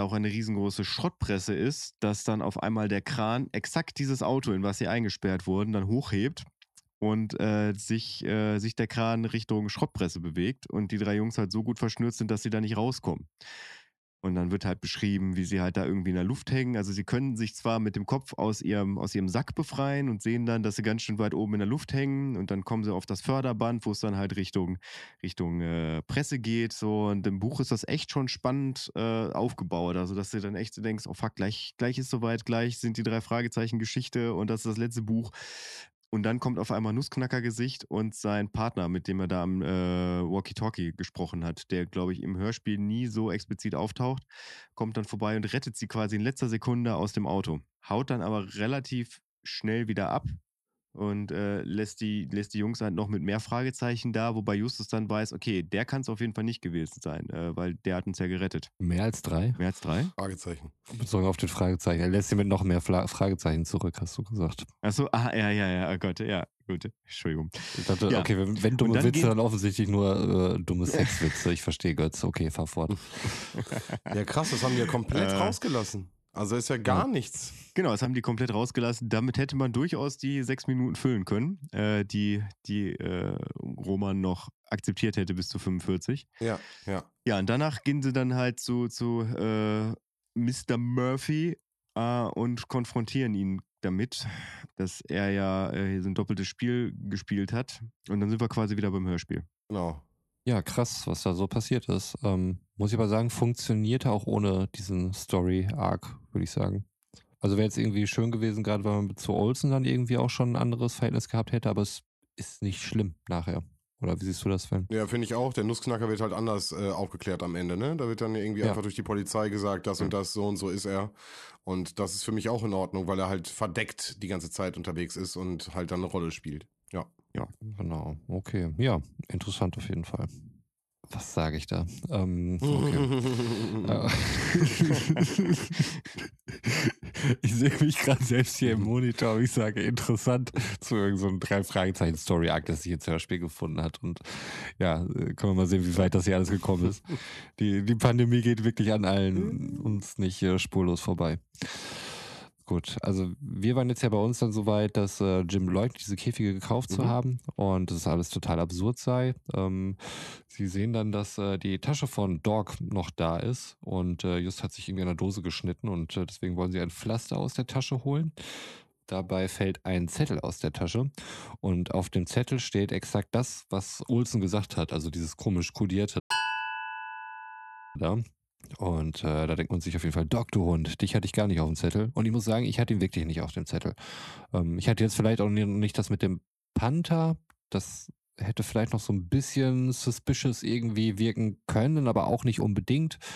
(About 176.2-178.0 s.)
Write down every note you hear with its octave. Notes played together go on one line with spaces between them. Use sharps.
A5 B5 F#6 G#6 E7 F#7